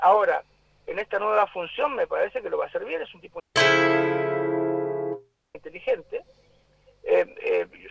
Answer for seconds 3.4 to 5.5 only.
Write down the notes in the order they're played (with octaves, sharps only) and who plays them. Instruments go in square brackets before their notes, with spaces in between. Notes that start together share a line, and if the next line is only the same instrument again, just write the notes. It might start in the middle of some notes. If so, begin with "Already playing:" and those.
[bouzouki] C#3 F3 E4 A4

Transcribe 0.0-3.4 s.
Ahora, en esta nueva función me parece que lo va a hacer bien, es un tipo